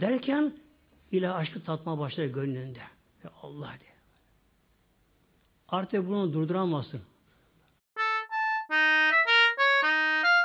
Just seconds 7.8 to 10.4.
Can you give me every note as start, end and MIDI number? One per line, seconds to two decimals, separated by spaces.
7.98 8.19 69
8.32 8.58 81
8.71 9.09 63
9.11 9.21 76
9.27 9.47 70
9.59 9.81 73
9.83 10.21 63
10.24 10.41 77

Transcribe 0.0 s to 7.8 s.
derken ilah aşkı tatmaya başlar gönlünde. Ya Allah diye. Artık bunu durduramazsın.